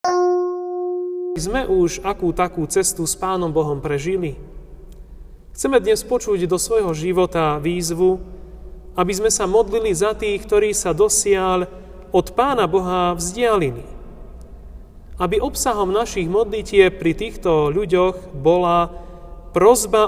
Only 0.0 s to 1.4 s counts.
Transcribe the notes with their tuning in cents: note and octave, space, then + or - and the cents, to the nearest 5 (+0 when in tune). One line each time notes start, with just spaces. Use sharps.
F4 +45